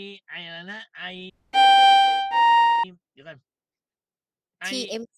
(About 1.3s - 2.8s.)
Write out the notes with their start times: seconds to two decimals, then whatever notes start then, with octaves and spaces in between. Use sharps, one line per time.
1.54 G5
2.32 A#5